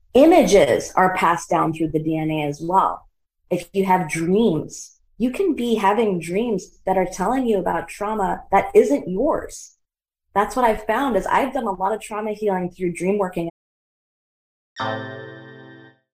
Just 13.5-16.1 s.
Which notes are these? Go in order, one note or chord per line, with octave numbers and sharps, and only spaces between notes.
A2 C3 G6 A6 A#6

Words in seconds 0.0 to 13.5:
Images are passed down through the DNA as well. If you have dreams, you can be having dreams that are telling you about trauma that isn't yours that's what I've found is I've done a lot of trauma healing through dream working